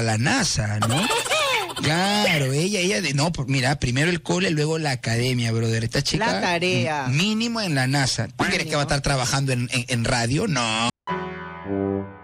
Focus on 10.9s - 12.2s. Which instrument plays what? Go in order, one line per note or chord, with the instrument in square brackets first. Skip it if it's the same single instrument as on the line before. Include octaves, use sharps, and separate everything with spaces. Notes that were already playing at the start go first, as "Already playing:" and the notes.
[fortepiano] E2 F#3 B5
[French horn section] G2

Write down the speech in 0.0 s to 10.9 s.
a la NASA, ¿no? Claro, ella, ella, de, no, por- mira, primero el cole, luego la academia, brother. Esta chica. La tarea. Mínimo en la NASA. ¿Tú crees que va a estar trabajando en, en- en radio? No.